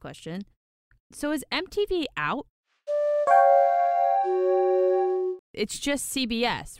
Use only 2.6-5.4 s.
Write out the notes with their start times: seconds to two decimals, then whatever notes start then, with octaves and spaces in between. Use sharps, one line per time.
2.88 D5
3.27 C#5 F5 G5
4.24 F#4